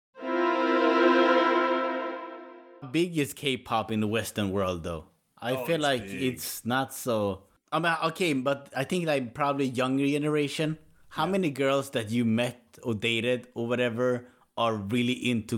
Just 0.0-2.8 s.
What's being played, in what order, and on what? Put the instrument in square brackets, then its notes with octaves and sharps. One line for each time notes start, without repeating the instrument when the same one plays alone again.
[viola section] C4 E4 F4 A#4 C5